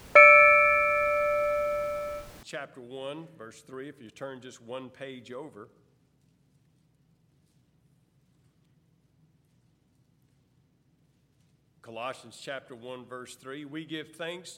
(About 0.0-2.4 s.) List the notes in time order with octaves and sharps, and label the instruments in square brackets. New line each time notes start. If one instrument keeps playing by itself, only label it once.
[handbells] D5 E6 C#7 D7